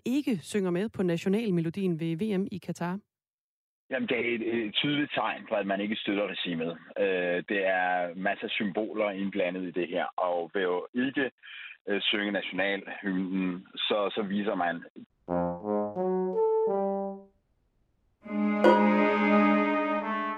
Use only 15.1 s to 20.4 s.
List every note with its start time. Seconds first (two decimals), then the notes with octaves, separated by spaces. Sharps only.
15.28 F2
15.63 G#2
15.96 F#3
16.34 A4
16.67 G3
18.24 G#3 D4 G#4
18.64 D#4 F4 C5
20.02 A3